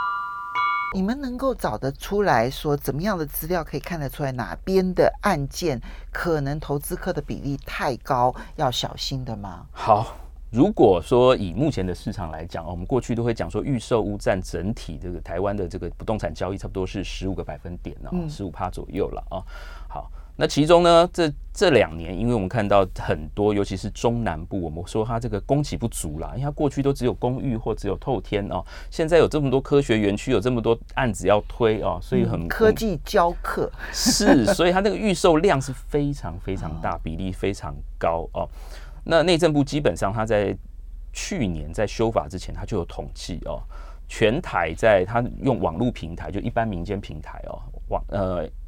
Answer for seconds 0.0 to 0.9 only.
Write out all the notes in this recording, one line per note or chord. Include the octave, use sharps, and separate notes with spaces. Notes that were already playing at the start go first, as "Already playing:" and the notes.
Already playing: B5 D6 F6
B5 D6 F6 C#7